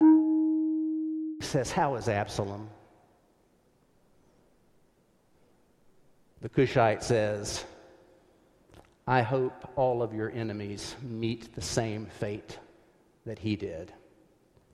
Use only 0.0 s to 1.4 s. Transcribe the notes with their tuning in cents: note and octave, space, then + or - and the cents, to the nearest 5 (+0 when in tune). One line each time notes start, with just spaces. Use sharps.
D#4 +20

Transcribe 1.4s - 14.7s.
says, How is Absalom? The Cushite says, I hope all of your enemies meet the same fate that he did.